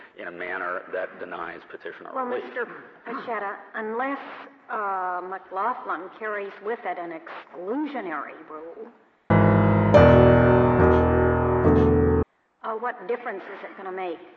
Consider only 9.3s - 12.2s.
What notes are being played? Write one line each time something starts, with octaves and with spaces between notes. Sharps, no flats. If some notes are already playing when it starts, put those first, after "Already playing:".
Already playing: G#1 G#2 E3
E1 E2 B2 D5
E1 E2 B2
E1 E2 D3 A3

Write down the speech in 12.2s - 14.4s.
uh, what difference is it going to make